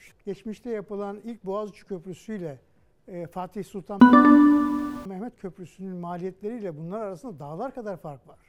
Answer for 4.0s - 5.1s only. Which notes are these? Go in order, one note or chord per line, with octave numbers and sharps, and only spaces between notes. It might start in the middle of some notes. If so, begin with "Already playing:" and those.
B3
D4
D4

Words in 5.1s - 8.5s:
Mehmet Köprüsü'nün maliyetleriyle bunlar arasında dağlar kadar fark var.